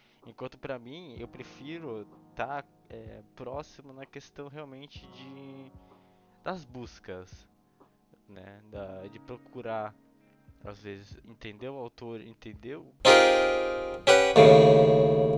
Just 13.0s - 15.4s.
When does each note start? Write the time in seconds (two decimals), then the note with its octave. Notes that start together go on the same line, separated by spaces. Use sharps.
13.05 C4 D#4 F4 G4 G#4 A#4
14.07 C#4 G4 B4 F#5
14.36 D#2 A2 C#3